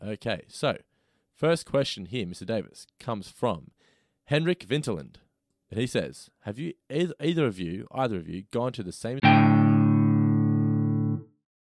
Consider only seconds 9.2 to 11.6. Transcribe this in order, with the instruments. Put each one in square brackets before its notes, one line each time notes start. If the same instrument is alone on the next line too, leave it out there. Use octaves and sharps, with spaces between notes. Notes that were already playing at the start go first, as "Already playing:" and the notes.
[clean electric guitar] A2 D3 G5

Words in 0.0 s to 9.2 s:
Okay, so first question here, Mr. Davis, comes from Henrik Vinterland. And he says, Have you either, of you, either of you, gone to the same